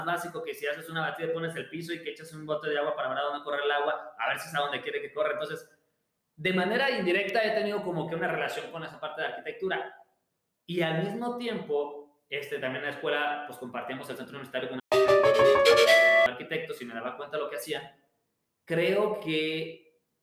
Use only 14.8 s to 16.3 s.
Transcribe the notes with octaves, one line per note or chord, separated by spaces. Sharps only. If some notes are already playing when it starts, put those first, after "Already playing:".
G4 D#5
G4 D5
A4 C#5
A4
C#5
G#4
C#5
A#4
D5
A#4
E5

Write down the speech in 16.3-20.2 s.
arquitectos y me daba cuenta lo que hacían. Creo que